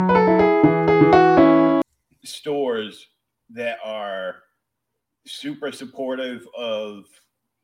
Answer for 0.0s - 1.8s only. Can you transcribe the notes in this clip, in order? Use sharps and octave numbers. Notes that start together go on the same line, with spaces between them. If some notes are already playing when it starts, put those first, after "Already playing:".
Already playing: F#3
B4
A4
E4
G#4
E3 G#4
G#4
E3
F#4
C#4 E4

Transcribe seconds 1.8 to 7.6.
stores that are super supportive of